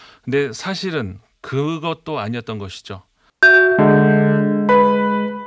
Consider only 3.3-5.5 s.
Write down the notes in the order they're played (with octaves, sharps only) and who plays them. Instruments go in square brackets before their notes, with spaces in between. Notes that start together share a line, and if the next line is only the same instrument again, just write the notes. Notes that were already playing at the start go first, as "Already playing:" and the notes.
[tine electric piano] F#4 E5 [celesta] G6
[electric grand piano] D3 [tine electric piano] G#3
[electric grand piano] B4 B5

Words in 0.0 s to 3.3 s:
근데 사실은 그것도 아니었던 것이죠.